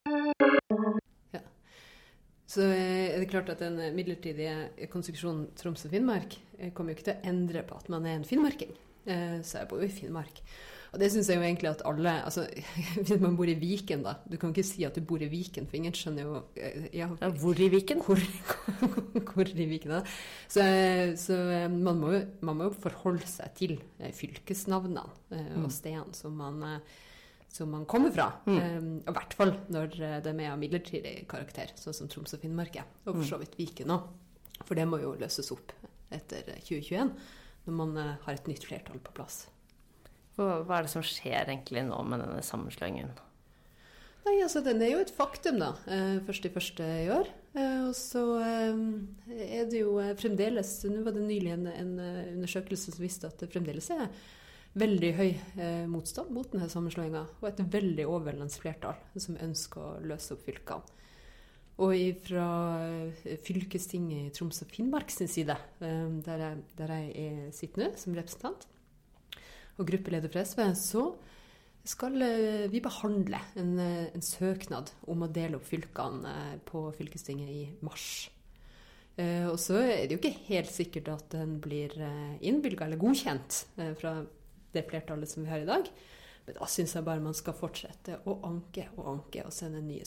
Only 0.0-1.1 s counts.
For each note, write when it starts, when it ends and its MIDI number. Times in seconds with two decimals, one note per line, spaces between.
0.06 0.32 62
0.06 0.32 81
0.40 0.59 61
0.40 0.59 62
0.40 0.59 68
0.40 0.59 72
0.40 0.59 73
0.70 0.99 56
0.70 0.99 57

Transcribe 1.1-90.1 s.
Ja. Så eh, er det klart at den midlertidige konstruksjonen Troms og Finnmark eh, kommer jo ikke til å endre på at man er en finnmarking. Eh, Så jeg bor jo i Finnmark. Og det syns jeg jo egentlig at alle altså, Hvis man bor i Viken, da. Du kan ikke si at du bor i Viken, for ingen skjønner jo eh, ja, Ja, hvor i Viken? hvor, hvor, hvor i Viken da. Så, eh, så man, må jo, man må jo forholde seg til fylkesnavnene og stedene som man, som man kommer fra. Og I hvert fall når de er av midlertidig karakter, sånn som Troms og Finnmark er. Og for så vidt Viken òg. For det må jo løses opp etter eh, 2021, når man eh, har et nytt flertall på plass. Hva hva er det som skjer egentlig nå med denne sammenslåingen? Nei, altså Den er jo et faktum, da. Eh, først i første i år. Eh, og så er det jo fremdeles Nå var det nylig en, en undersøkelse som viste at det fremdeles er veldig høy motstand mot denne sammenslåinga. Og et veldig overveldende flertall som ønsker å løse opp fylkene. Og fra fylkestinget i Troms og Finnmark sin side, der jeg, der jeg sitter nå som representant, og gruppeleder for SV, så skal eh, vi behandle en, eh, en, søknad om å dele opp fylkene eh, på fylkestinget i mars. Og så er det jo ikke helt sikkert at den blir innvilga eller godkjent fra det flertallet som vi har i dag. Men da syns jeg bare man skal fortsette å anke og anke og sende nye